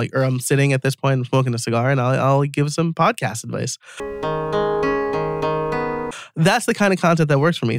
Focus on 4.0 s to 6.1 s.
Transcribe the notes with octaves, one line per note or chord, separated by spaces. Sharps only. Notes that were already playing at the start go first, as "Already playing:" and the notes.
Already playing: G#3 C#4
D#3
G#3
C#4
D#3
D#3
B3